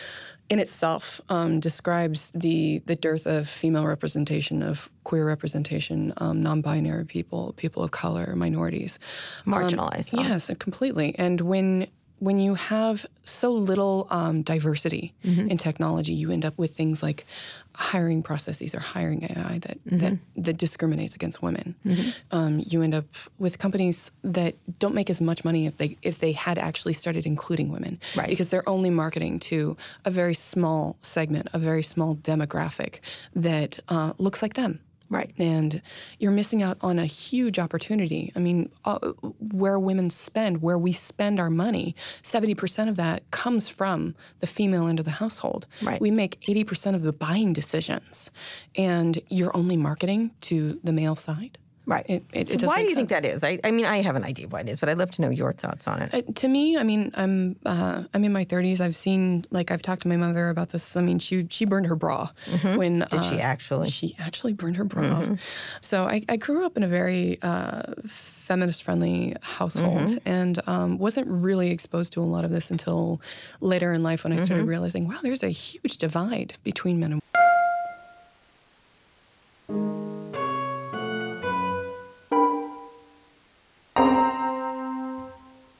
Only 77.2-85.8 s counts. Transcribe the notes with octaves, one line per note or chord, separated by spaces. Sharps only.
F5
D#3 G#3 D#4
C3 C#5
B2 F3 A3 F#5
F#2 B4
D4 A#4 G5 B5
C4 A#5